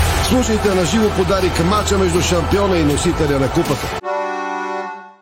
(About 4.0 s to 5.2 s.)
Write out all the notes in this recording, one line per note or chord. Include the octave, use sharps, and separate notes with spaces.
G3 D4 F#4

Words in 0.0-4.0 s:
Слушайте на живо подарик мача между шампиона и носителя на купата.